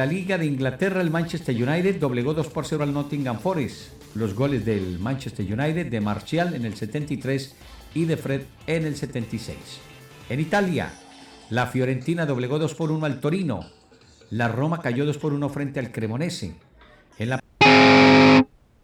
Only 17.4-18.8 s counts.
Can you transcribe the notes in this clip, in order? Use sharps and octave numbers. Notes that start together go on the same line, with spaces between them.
C4 G#4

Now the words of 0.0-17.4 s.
Liga de Inglaterra, el Manchester United doblegó 2 por 0 al Nottingham Forest. Los goles del Manchester United de Martial en el 73 y de Fred en el 76. En Italia, La Fiorentina doblegó 2 por 1 al Torino. La Roma cayó 2 por 1 frente al Cremonese. En la